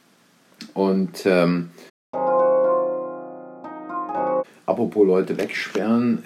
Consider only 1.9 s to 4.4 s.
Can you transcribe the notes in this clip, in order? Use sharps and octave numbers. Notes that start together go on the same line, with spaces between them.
C3 D#3 F#3 G#4
F4
F#4
F4
D#4
F4
G#4
C3 D#3 F#3 F#4
F#4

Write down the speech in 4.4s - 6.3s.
apropos Leute wegsperren,